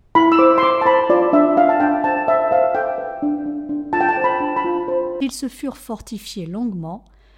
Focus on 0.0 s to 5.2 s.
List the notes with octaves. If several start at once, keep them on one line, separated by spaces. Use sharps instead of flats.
E4 B5
E6
C5 D6
C6
C5 D6
A5
C5 B5
F4 D5
D4 E5
D4 F5
A5
D4 G5
C5 A5
C5 E5
C5 F5
A4 G5
B4
D4
D4
D4
F4 A5
G5
A5
C5
B5
D4
B5
F4
C5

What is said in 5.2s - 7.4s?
ils se furent fortifiés longuement,